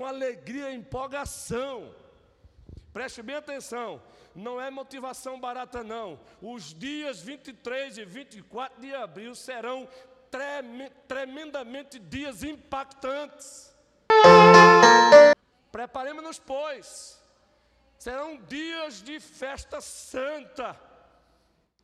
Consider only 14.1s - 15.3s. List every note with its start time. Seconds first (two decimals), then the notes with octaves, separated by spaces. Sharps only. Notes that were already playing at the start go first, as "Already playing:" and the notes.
Already playing: A4
14.24 F3
14.54 F4
14.83 A#3
15.12 D4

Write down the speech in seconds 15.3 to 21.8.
Preparemos-nos, pois. Serão dias de festa santa.